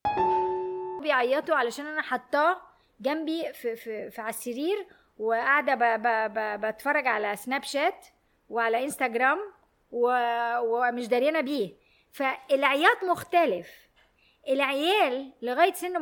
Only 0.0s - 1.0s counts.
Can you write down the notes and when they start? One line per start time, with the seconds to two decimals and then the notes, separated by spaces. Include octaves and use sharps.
0.05 G#5
0.17 F#3 A5